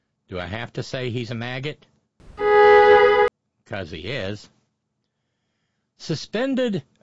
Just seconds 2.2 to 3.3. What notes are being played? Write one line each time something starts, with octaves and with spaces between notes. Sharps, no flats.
G#4 B4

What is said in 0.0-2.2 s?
do I have to say he's a maggot?